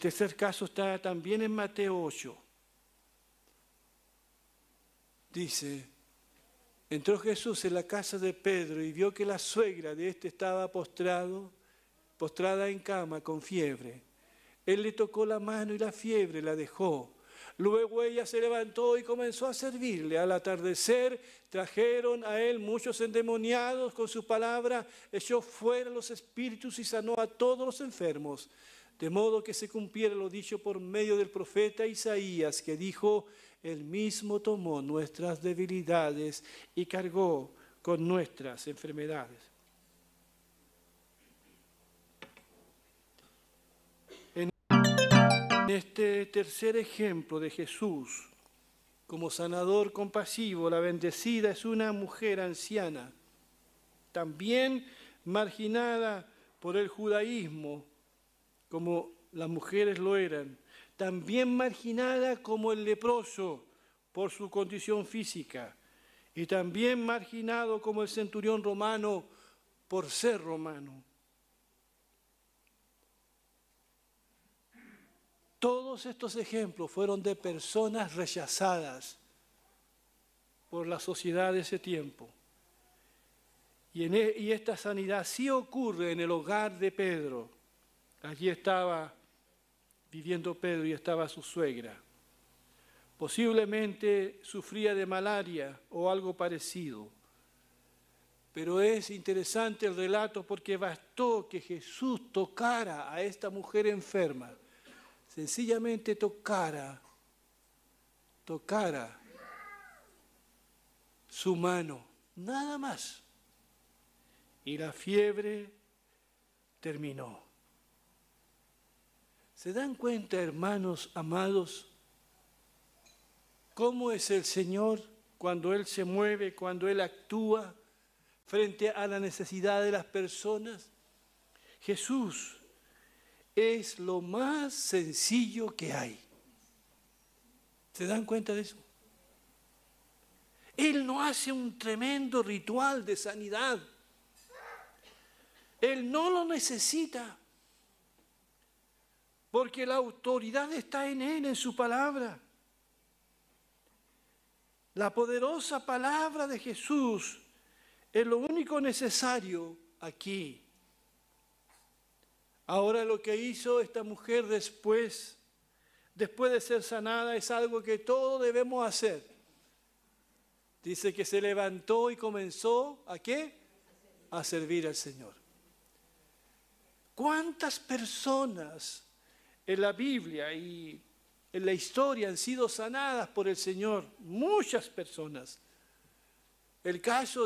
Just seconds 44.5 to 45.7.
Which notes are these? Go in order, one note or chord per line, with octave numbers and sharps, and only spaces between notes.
C3 G3 A#3
D5
C5
C3 G3 A#3 D5
G5
G3 A#3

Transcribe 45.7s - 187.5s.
este tercer ejemplo de Jesús, como sanador compasivo, la bendecida es una mujer anciana, también marginada por el judaísmo, como las mujeres lo eran, también marginada como el leproso por su condición física, y también marginado como el centurión romano por ser romano. Todos estos ejemplos fueron de personas rechazadas por la sociedad de ese tiempo. E, y esta sanidad sí ocurre en el hogar de Pedro. Allí estaba viviendo Pedro y estaba su suegra. Posiblemente sufría de malaria o algo parecido. Pero es interesante el relato porque bastó que Jesús tocara a esta mujer enferma sencillamente tocara, tocara su mano, nada más. Y la fiebre terminó. ¿Se dan cuenta, hermanos amados, cómo es el Señor cuando Él se mueve, cuando Él actúa frente a la necesidad de las personas? Jesús es lo más sencillo que hay. ¿Se dan cuenta de eso? Él no hace un tremendo ritual de sanidad. Él no lo necesita. Porque la autoridad está en Él, en su palabra. La poderosa palabra de Jesús es lo único necesario aquí. Ahora lo que hizo esta mujer después, después de ser sanada, es algo que todos debemos hacer. Dice que se levantó y comenzó a qué? A servir al Señor. ¿Cuántas personas en la Biblia y en la historia han sido sanadas por el Señor? Muchas personas. El caso